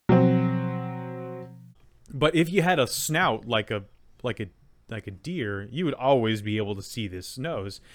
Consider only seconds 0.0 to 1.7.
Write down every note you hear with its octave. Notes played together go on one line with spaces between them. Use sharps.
B2 F3 F#3 C4